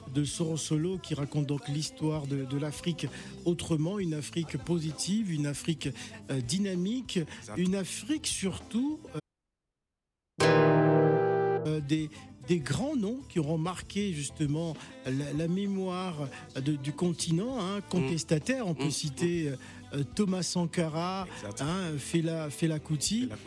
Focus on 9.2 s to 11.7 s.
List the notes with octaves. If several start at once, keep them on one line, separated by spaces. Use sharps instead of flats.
A#2 D#3 E3 G4